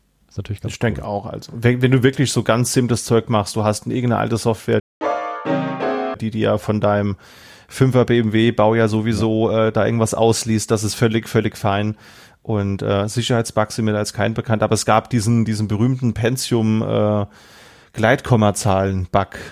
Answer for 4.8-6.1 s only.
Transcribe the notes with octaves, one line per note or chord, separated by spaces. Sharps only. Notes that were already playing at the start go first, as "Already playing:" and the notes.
D#4 A4 B4 C#5 D5 F5
C3 D#3 F#3 C#4 D#4
A#3 C4 D4 E4 F#4 G#4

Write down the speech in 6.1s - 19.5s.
die dir von deinem 5er BMW Baujahr sowieso ja. äh, da irgendwas ausliest, das ist völlig, völlig fein. Und äh, Sicherheitsbugs sind mir da jetzt kein bekannt, aber es gab diesen, diesen berühmten Pentium äh, Gleitkommazahlen-Bug.